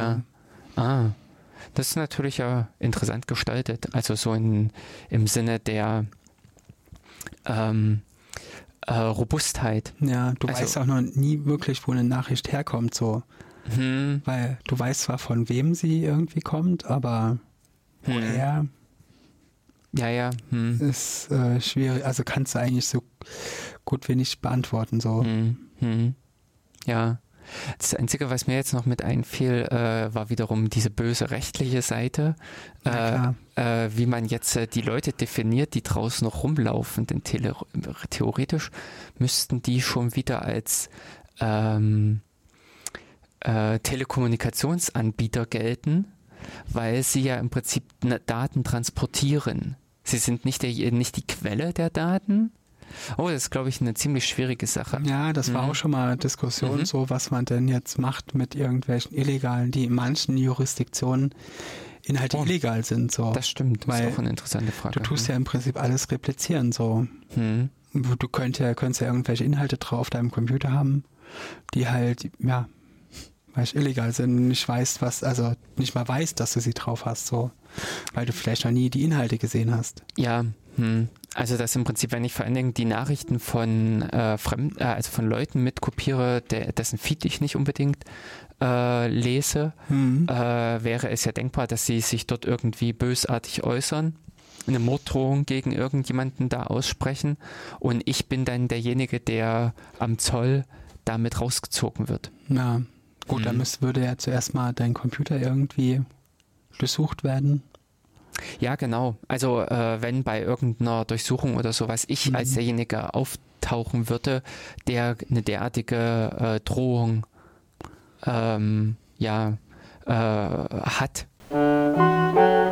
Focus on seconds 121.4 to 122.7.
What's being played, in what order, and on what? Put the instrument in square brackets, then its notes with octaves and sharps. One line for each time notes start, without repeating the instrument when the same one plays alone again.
[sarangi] D3
[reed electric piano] E3 C6 [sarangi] F#4
[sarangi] F#3 [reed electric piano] A4 G5